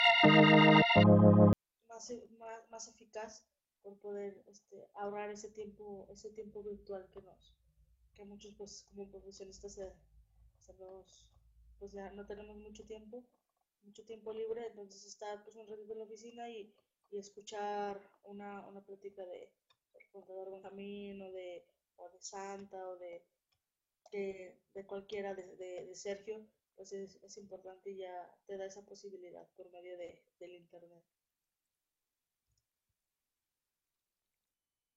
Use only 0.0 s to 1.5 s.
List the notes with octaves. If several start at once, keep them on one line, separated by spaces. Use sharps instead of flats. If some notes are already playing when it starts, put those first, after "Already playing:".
Already playing: F5 A#5
D#3 G#3 D#4
G#2 F3 G#3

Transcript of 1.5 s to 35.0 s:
más, más, más eficaz por poder este, ahorrar ese tiempo, ese tiempo virtual que nos, que muchos pues como profesionistas pues ya no tenemos mucho tiempo, mucho tiempo libre, entonces estar pues un ratito en la oficina y, y escuchar una, una plática de contador Benjamín o de, o de Santa o de, de, de cualquiera de, de, Sergio, pues es, es, importante y ya te da esa posibilidad por medio de, del internet.